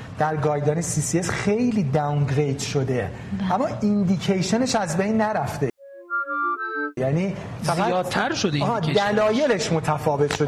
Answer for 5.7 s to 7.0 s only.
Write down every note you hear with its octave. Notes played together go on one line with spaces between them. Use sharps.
C#5
F4
C#5 D6 F6
D4 D6 F6
F4
A4 E6 G6
D4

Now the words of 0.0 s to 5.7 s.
در guideline CCS خیلی downgrade شده. اما indication ش از بین نرفته.